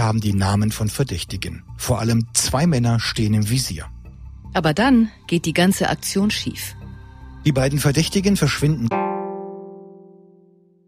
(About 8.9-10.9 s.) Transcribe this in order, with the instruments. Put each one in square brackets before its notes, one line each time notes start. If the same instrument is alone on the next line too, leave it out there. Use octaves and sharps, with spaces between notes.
[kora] F3 G3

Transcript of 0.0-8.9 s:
haben die Namen von Verdächtigen. Vor allem zwei Männer stehen im Visier. Aber dann geht die ganze Aktion schief. Die beiden Verdächtigen verschwinden